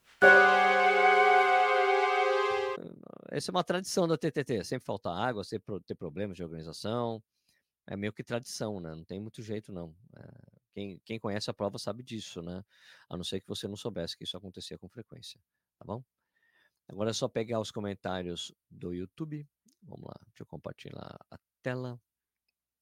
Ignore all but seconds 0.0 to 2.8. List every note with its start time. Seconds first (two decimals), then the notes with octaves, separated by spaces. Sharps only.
0.22 G3 G4 G#4 C5 C#5 F#5 F#6